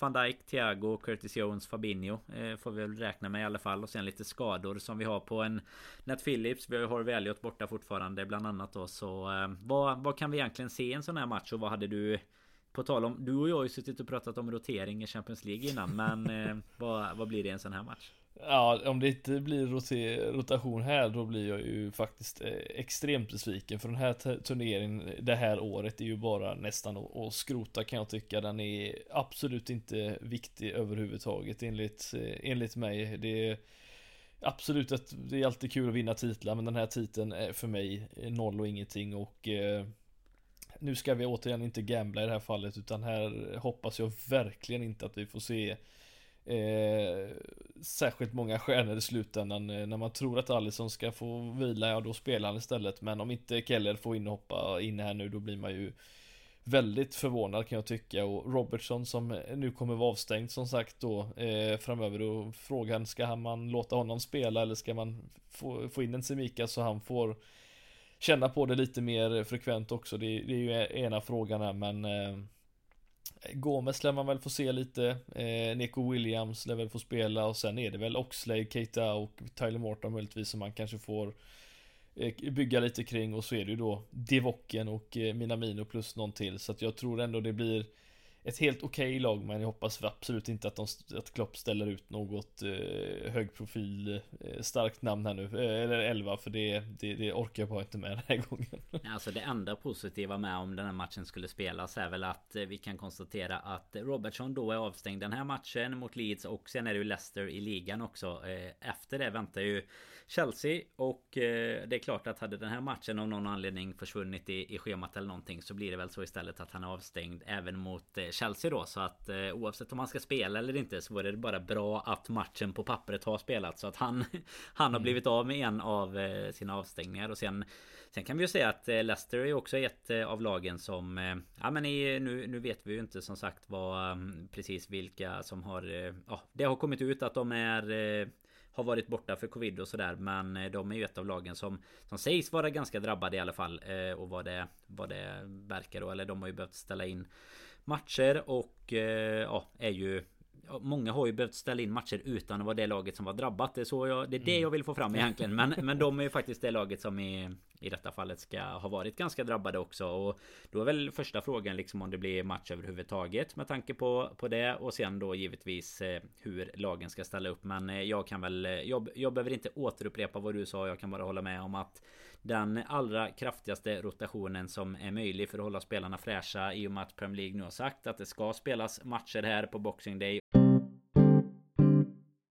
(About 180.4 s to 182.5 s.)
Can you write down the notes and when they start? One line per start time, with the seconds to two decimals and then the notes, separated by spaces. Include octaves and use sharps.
180.54 C3 G3 C4
181.16 D3 G3 C4
181.79 D3 G3 C4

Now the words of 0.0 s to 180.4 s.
Van Dijk, Thiago, Curtis Jones, Fabinho eh, får vi väl räkna med i alla fall. Och sen lite skador som vi har på en Nat Phillips. Vi har Harvey Elliot borta fortfarande bland annat då. Så eh, vad, vad kan vi egentligen se i en sån här match och vad hade du på tal om, du och jag har ju suttit och pratat om rotering i Champions League innan Men eh, vad, vad blir det i en sån här match? Ja, om det inte blir rotation här då blir jag ju faktiskt eh, extremt besviken för den här turneringen det här året är ju bara nästan att skrota kan jag tycka. Den är absolut inte viktig överhuvudtaget enligt, eh, enligt mig. Det är absolut att det är alltid kul att vinna titlar men den här titeln är för mig eh, noll och ingenting och eh, nu ska vi återigen inte gambla i det här fallet utan här hoppas jag verkligen inte att vi får se eh, särskilt många stjärnor i slutändan. Eh, när man tror att Alisson ska få vila, ja då spelar han istället. Men om inte Keller får inhoppa in här nu, då blir man ju väldigt förvånad kan jag tycka och Robertson som nu kommer vara avstängd som sagt då eh, framöver och frågan ska man låta honom spela eller ska man få, få in en Semika så han får känna på det lite mer frekvent också det, det är ju ena frågan här men eh, Gomes lär man väl få se lite. Eh, Nico Williams lär väl få spela och sen är det väl Oxlade, Keita och Tyler Morton möjligtvis som man kanske får eh, bygga lite kring och så är det ju då Divocken och eh, Minamino plus någon till så att jag tror ändå det blir ett helt okej okay lag men jag hoppas absolut inte att, de, att Klopp ställer ut något eh, högprofil eh, starkt namn här nu eh, Eller 11 för det, det, det, orkar jag bara inte med den här gången. Alltså det enda positiva med om den här matchen skulle spelas är väl att eh, vi kan konstatera att Robertson då är avstängd den här matchen mot Leeds och sen är det ju Leicester i ligan också. Eh, Efter det väntar ju Chelsea och eh, det är klart att hade den här matchen av någon anledning försvunnit i, i schemat eller någonting så blir det väl så istället att han är avstängd även mot eh, Chelsea då så att eh, oavsett om han ska spela eller inte så var det bara bra att matchen på pappret har spelat så att han Han har mm. blivit av med en av eh, sina avstängningar och sen Sen kan vi ju säga att eh, Leicester är också ett eh, av lagen som eh, Ja men i, nu, nu vet vi ju inte som sagt vad mm, Precis vilka som har Ja det har kommit ut att de är har varit borta för covid och sådär Men eh, de är ju ett av lagen som Som sägs vara ganska drabbade i alla fall eh, Och vad det Vad det verkar då. Eller de har ju behövt ställa in Matcher och eh, ja är ju Många har ju behövt ställa in matcher utan att vara det laget som var drabbat. Det är, så jag, det, är det mm. jag vill få fram egentligen. Men, men de är ju faktiskt det laget som i, i detta fallet ska ha varit ganska drabbade också. Och då är väl första frågan liksom om det blir match överhuvudtaget med tanke på, på det. Och sen då givetvis eh, hur lagen ska ställa upp. Men eh, jag kan väl... Eh, jag, jag behöver inte återupprepa vad du sa. Jag kan bara hålla med om att den allra kraftigaste rotationen som är möjlig för att hålla spelarna fräscha i och med att Premier League nu har sagt att det ska spelas matcher här på Boxing Day